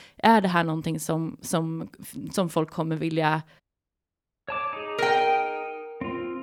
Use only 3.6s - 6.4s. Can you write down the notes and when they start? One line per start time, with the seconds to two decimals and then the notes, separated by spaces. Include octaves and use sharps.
4.48 C#5 A5 D6
4.73 D#4 G#4
4.98 A#4 G5
6.01 C4 F4